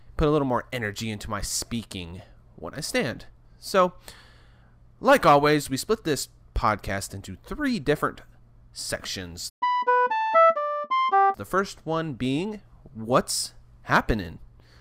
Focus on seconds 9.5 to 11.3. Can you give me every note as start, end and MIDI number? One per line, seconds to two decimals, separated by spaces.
9.63 9.82 83
9.87 10.06 71
10.11 10.33 81
10.34 10.49 76
10.56 10.83 74
10.91 11.08 84
11.12 11.29 67